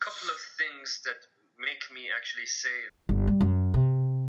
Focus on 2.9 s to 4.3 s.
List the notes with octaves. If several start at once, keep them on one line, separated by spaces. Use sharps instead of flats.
G1
G3
F#2
C3